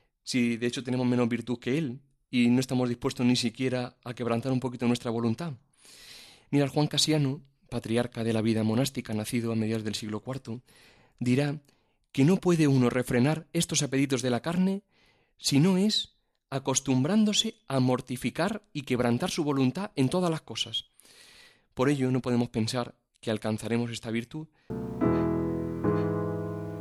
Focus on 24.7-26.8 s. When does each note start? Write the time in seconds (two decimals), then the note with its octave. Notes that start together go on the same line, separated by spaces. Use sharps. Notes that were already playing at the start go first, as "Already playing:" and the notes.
Already playing: C#2 B2 F#3 A3
25.01 E2 B2 G#3 B3 E4
25.84 G#2 E3 G#3